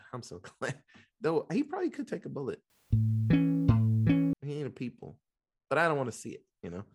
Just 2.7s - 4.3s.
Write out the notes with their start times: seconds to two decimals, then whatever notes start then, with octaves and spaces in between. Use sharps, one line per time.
2.92 A2
3.30 E3 C#4
3.68 A2
4.07 E3 C#4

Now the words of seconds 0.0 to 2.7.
I'm so glad. Though he probably could take a bullet.